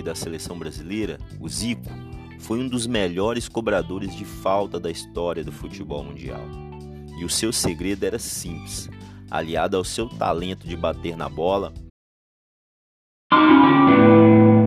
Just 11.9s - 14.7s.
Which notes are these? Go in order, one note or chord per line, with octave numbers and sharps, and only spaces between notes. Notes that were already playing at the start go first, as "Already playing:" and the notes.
D#4 F#4 C6 D6 F6
C#4 F4 B5
D3 C#4 G5 D6
A2 B3 D4 E4 B4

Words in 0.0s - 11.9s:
e da seleção brasileira, o Zico, foi um dos melhores cobradores de falta da história do futebol mundial. E o seu segredo era simples. Aliado ao seu talento de bater na bola,